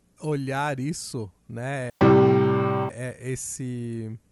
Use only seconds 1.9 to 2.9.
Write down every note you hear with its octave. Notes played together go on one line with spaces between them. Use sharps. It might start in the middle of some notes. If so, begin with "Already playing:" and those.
A2 C3 G3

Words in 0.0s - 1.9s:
olhar isso, né?